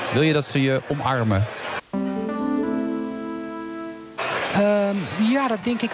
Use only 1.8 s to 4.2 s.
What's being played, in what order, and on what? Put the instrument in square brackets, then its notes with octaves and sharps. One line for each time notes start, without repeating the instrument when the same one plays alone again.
[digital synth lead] G3 [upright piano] C4
[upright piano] A3
[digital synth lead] D4
[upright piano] C4
A3
[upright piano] C4 [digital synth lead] E4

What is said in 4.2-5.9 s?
Ehm, ja, dat denk ik.